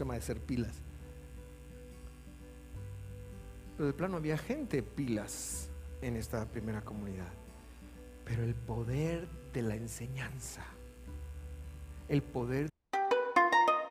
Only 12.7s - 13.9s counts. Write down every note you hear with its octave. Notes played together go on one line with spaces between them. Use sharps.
G4
B4
F4
A#5
D#5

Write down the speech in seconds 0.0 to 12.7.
se llama?, de ser pilas. Pero de plano había gente pilas en esta primera comunidad. Pero el poder de la enseñanza, el poder